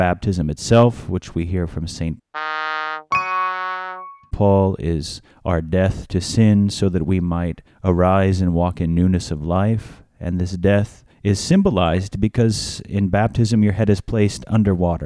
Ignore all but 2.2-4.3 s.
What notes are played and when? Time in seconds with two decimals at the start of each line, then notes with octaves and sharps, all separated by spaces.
2.35 D#3
3.12 F#3 C#6 D#7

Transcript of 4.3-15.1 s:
Paul is our death to sin so that we might arise and walk in newness of life. And this death is symbolized because in baptism your head is placed under water.